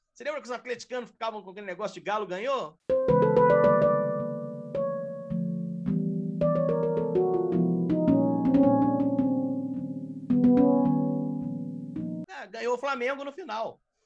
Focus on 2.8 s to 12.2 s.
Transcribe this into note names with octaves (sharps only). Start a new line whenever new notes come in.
C5
C#3 E3 G#3 B3 B4
A4
B4
D5
D3 G3 A#3 D5
D5
D3 G3 A#3
D3 F3 A3 C#5
D3 F3 A3
E3 G3 B3
E3 G3 B3 D5
C#5
A#4
A#4
C3 F3 G#3 B3 A4
F#4
F4
C3 F3 G#3 B3 E4
D#4
A#2 G3 A#3 C#4
C4
C#4
A#2 G3 A#3 D4
D4
C#4
D#3 G3 B3 C4
D#3 G3 B3
D#3 G3 B3
B3
C#4
D#3 G3 B3
A#2 F3 A#3
A#2 F3 A#3 D#4